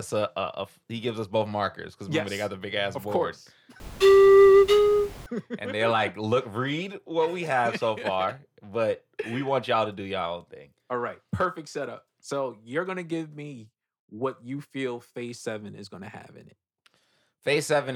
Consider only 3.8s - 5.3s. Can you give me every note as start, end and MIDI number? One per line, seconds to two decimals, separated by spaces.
4.01 4.62 67
4.68 5.02 68